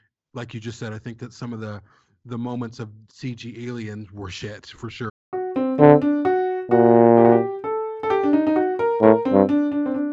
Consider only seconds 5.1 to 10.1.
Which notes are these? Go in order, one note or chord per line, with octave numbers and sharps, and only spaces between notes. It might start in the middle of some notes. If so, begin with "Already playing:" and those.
F#4
C4
D3 C4
D4
F#4
A#2 F#4
G4
F#4
G4
A4
A4
G4
D4
D#4
D#4
F#4
A#4
A2 A#4
C4
G2
D4
D4
C4
D4